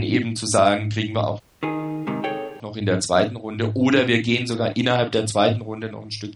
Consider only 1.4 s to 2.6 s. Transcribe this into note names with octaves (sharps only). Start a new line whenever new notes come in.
D#3 G#4
G#2 C3 D#3
G#4 A4 C#5 G5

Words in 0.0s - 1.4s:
eben zu sagen, kriegen wir auch